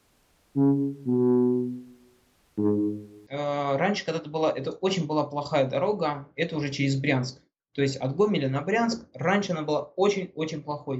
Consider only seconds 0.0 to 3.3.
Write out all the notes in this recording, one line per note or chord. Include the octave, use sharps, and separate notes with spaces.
C#3
B2
G#2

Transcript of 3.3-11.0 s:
Э, раньше, когда это была, это очень была плохая дорога, это уже через Брянск. То есть от Гомеля на Брянск раньше она была очень-очень плохой.